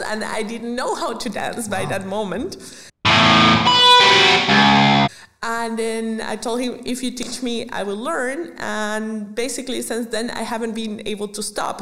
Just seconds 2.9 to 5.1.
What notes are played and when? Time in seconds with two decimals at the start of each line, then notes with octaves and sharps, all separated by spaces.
3.05 E2 A2
3.67 B4
4.00 G3 F#4
4.49 C#2